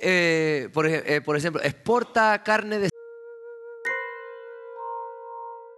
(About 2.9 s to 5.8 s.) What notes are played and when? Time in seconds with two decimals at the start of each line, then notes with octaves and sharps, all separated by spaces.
2.91 A#4
3.85 B4 C5 A#6 C7
4.76 A#5 C6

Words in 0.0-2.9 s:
eh, eh, por, ejemplo, exporta carne de